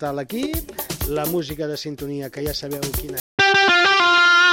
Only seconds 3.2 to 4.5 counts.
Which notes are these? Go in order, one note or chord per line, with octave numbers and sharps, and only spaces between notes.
G4
G4
F4
G4
F4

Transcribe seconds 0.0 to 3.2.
a l'equip la música de sintonia, que ja sabeu quina